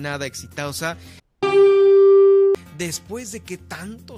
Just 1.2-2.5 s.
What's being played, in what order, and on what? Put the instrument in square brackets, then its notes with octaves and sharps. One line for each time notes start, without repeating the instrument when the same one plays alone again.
[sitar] G4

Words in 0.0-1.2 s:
nada exitosa.